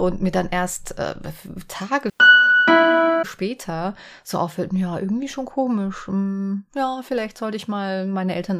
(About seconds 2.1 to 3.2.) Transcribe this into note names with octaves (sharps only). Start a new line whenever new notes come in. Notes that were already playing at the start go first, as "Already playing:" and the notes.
F#6
E4